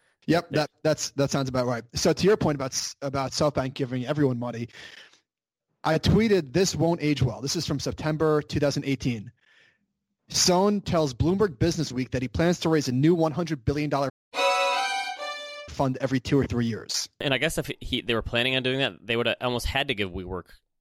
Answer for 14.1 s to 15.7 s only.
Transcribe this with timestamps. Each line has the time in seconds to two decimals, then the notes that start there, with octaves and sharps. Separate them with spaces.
14.34 B4 C#5 F#5 D#6 E6
14.72 F#5 G5
15.18 D5